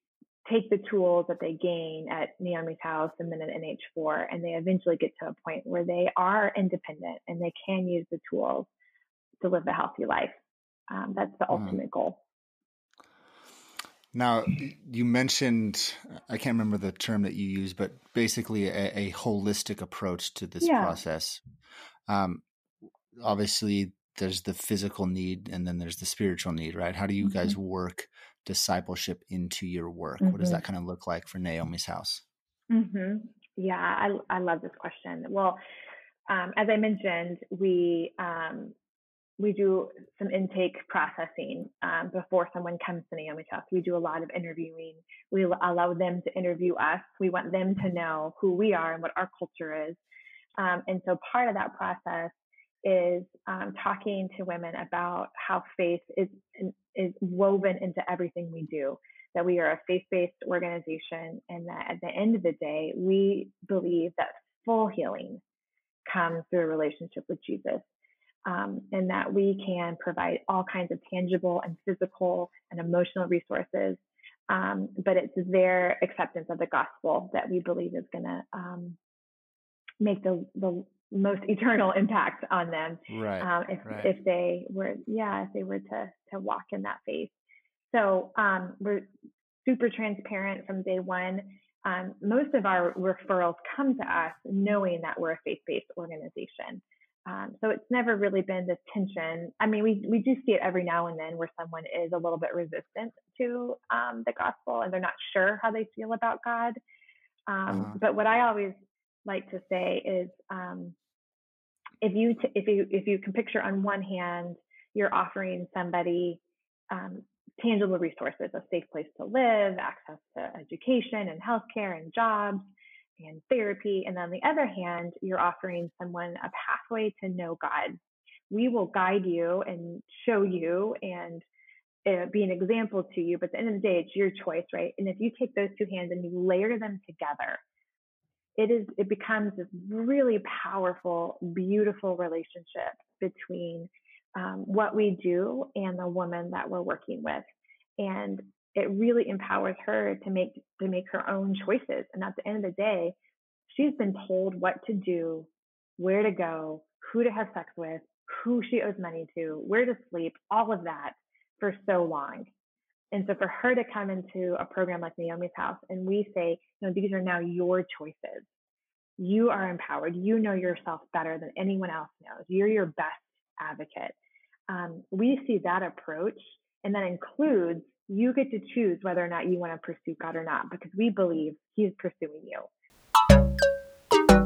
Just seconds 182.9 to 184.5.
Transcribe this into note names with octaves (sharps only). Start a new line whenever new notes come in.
A5 B5 C#6 D#6 E6
C2 C#3 G3 C#5
C#5 G6
D#4 G4 G#4 A#5
A1 G3 F#4 B4 G5 E6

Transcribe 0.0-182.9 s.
take the tools that they gain at Naomi's house and then at NH4, and they eventually get to a point where they are independent and they can use the tools to live a healthy life. Um, that's the mm. ultimate goal. Now, you mentioned, I can't remember the term that you used, but basically a, a holistic approach to this yeah. process. Um, obviously, there's the physical need and then there's the spiritual need, right? How do you mm-hmm. guys work discipleship into your work? Mm-hmm. What does that mm-hmm. kind of look like for Naomi's house? Mm-hmm. Yeah, I, I love this question. Well, um, as I mentioned, we um, we do some intake processing um, before someone comes to Naomi's house. We do a lot of interviewing. We allow them to interview us. We want them to know who we are and what our culture is. Um, and so part of that process is um, talking to women about how faith is is woven into everything we do. That we are a faith-based organization, and that at the end of the day, we believe that full healing comes through a relationship with Jesus, um, and that we can provide all kinds of tangible and physical and emotional resources. Um, but it's their acceptance of the gospel that we believe is going to um, make the the most eternal impact on them. Right. Um, if, right. if they were, yeah, if they were to, to walk in that faith. So, um, we're super transparent from day one. Um, most of our referrals come to us knowing that we're a faith-based organization. Um, so it's never really been this tension. I mean, we, we do see it every now and then where someone is a little bit resistant to um, the gospel and they're not sure how they feel about God. Um, uh-huh. But what I always like to say is um, if you t- if you if you can picture on one hand you're offering somebody um, tangible resources, a safe place to live, access to education and healthcare and jobs and therapy. And on the other hand, you're offering someone a pathway to know God. We will guide you and show you and uh, be an example to you, but at the end of the day, it's your choice, right? And if you take those two hands and you layer them together, it is it becomes this really powerful, beautiful relationship between um, what we do and the woman that we're working with, and it really empowers her to make to make her own choices. And at the end of the day, she's been told what to do, where to go, who to have sex with, who she owes money to, where to sleep, all of that for so long. And so for her to come into a program like Naomi's House and we say, you know, these are now your choices. You are empowered. You know yourself better than anyone else knows. You're your best advocate. Um, we see that approach and that includes you get to choose whether or not you want to pursue God or not because we believe He is pursuing you.